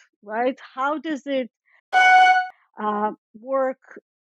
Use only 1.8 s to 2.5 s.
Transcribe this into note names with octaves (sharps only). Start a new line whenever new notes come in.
F#5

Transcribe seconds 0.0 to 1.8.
right? How does it